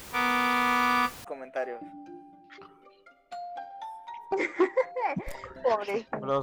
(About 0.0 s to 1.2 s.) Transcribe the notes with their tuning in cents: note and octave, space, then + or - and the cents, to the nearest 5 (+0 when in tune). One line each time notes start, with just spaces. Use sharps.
B3 +0 A#4 +0 D6 -10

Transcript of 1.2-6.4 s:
comentarios. pobre. Bro,